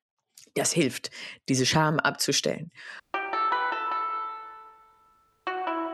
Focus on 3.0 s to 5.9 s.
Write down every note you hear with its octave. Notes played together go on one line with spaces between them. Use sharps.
G4
A4
B4
A4
A4
F#4
E4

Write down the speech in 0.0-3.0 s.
Das hilft, diese Scham abzustellen.